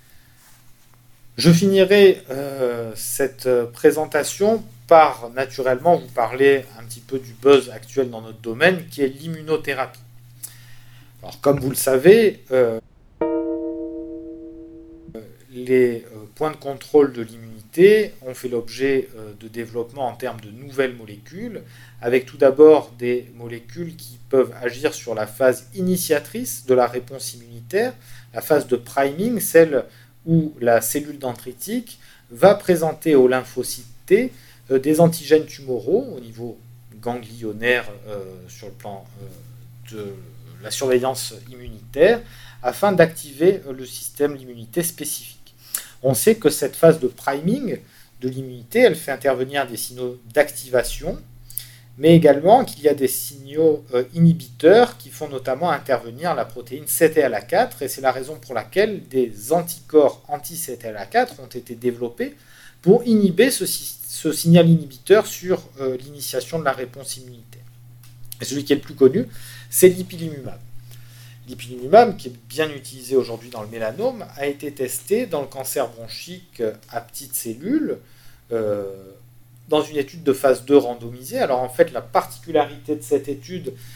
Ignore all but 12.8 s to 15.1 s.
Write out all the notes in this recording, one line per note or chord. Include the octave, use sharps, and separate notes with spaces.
E4 A#4 D#5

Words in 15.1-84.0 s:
les points de contrôle de l'immunité ont fait l'objet de développement en termes de nouvelles molécules, avec tout d'abord des molécules qui peuvent agir sur la phase initiatrice de la réponse immunitaire, la phase de priming, celle où la cellule dendritique va présenter aux lymphocytes T euh, des antigènes tumoraux au niveau ganglionnaire euh, sur le plan euh, de la surveillance immunitaire afin d'activer le système d'immunité spécifique. On sait que cette phase de priming de l'immunité, elle fait intervenir des signaux d'activation mais également qu'il y a des signaux euh, inhibiteurs qui font notamment intervenir la protéine 7-LA4, et c'est la raison pour laquelle des anticorps anti-7-LA4 ont été développés pour inhiber ce, signal inhibiteur sur euh, l'initiation de la réponse immunitaire. Celui qui est le plus connu, c'est l'ipilimumab. Qui est bien utilisé aujourd'hui dans le mélanome, a été testé dans le cancer bronchique à petites cellules. Euh, dans une étude de phase 2 randomisée. Alors en fait, la particularité de cette étude,